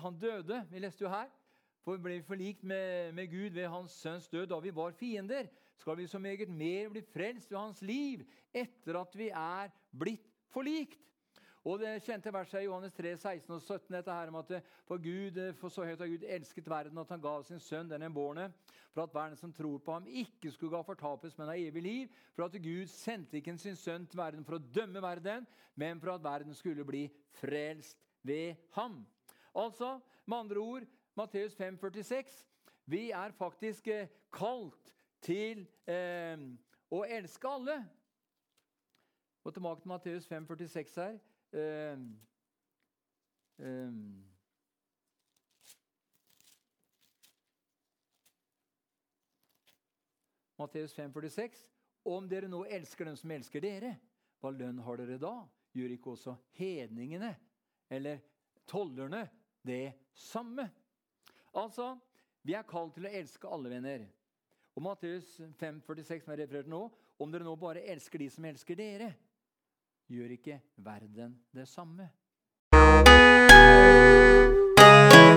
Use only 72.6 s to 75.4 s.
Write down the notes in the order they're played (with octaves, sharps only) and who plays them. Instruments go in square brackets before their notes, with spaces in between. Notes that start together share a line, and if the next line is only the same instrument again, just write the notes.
[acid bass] C#2 [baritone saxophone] D#3
[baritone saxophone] B3 [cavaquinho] G#4
[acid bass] D#1 [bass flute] G4 [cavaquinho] G#5
[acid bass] C#3 [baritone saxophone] G#3 [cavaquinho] G#4 D#5
[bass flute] E3 [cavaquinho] E4 C#5